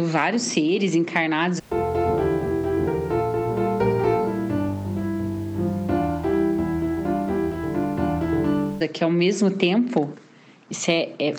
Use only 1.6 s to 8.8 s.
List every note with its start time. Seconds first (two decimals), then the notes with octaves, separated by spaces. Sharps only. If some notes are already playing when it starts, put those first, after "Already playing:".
1.71 F1 F4 A4
1.95 F4 A4
2.06 E2 D3 F3
2.18 E4 G4
2.41 F1 E4 G4
2.64 E4 G4
2.76 E2 D3 F3
2.87 G4 A#4
3.10 A#1 F4 A4
3.34 F4 A4
3.45 A#2 G3
3.57 F4 A4
3.80 A#1 G4 A#4
3.99 G4
4.04 F4 A4
4.15 A#2 G3
4.27 E4
4.49 G1 D4
4.85 G2 F3
4.96 E4
5.19 G1
5.54 G2 F3
5.89 E2 D4 F4
6.24 E3 G3 E4 G4
6.58 E2 E4
6.82 E4
6.94 E3 G3
7.05 D4 F4
7.28 E2 E4 G4
7.51 E4
7.63 D3 G3
7.74 D4 F4
7.97 E2 D4 F4
8.21 E4
8.32 D3 G3
8.44 D4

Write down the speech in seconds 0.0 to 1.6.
vários seres encarnados